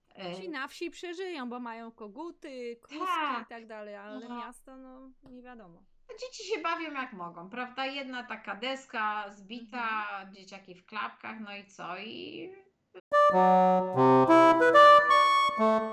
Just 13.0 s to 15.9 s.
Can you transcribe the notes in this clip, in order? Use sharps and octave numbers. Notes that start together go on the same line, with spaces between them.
D5
F#3
C3
E4
B4
D5
C#6
A3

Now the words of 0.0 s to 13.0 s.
E, Ci na wsi przeżyją, bo mają koguty, kuski tak. i tak dalej, ale no. miasto, no nie wiadomo. Dzieci się bawią jak mogą, prawda? Jedna taka deska zbita, mhm. dzieciaki w klapkach, no i co? I